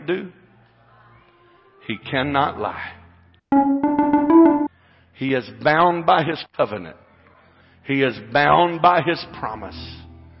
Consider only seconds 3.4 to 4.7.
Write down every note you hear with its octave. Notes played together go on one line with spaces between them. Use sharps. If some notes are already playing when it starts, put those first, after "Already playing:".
C#4
D4
D4
D4
E4
D4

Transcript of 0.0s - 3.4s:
do? He cannot lie.